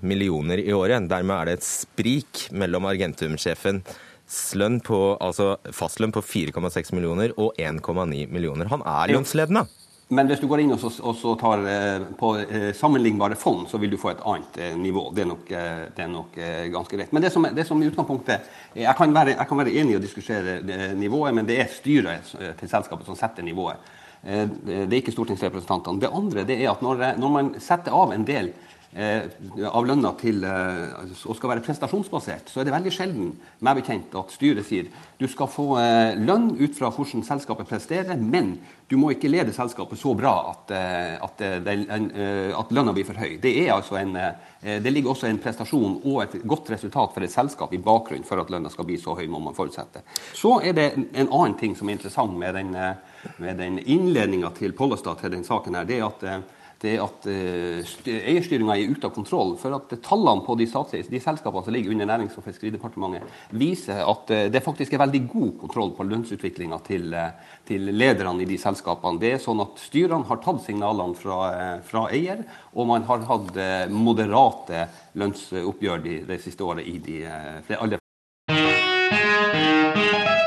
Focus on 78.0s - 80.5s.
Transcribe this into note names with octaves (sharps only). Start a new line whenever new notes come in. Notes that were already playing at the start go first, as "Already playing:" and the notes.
D#3
F#4
G#3
D#3
G#3
G#5
E5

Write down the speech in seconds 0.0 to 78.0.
millioner i året. Dermed er det et sprik mellom Argentum-sjefen på, altså fastlønn på 4,6 millioner og 1,9 millioner. Han er lønnsledende. Men hvis du går inn og, og så tar eh, på eh, sammenlignbare fond, så vil du få et annet eh, nivå. Det er nok, det er nok ganske greit. Men det som, det som i utgangspunktet jeg kan, være, jeg kan være enig i å diskutere nivået, men det er styret til selskapet som setter nivået. det er ikke stortingsrepresentantene. Det andre det er at når, når man setter av en del av lønna til eh, og skal være prestasjonsbasert, så er det veldig sjelden meg bekjent at styret sier du skal få eh, lønn ut fra hvordan selskapet presterer, men du må ikke lede selskapet så bra at, eh, at, eh, eh, at lønna blir for høy. Det, altså en, det, ligger også en prestasjon og et godt resultat for et selskap i bakgrunnen for at lønna skal bli så høy, må man forutsette. Så er det en annen ting som er interessant med den, med den innledninga til Pollestad til den saken her, det er at det at uh, eierstyringa er ute av kontroll. For at tallene på de, de selskapene som ligger under Nærings- og fiskeridepartementet, viser at uh, det faktisk er veldig god kontroll på lønnsutviklinga til, til, lederne i de selskapene. Det er sånn at Styrene har tatt signalene fra, fra eier, og man har hatt moderate lønnsoppgjør de, siste året i de, aller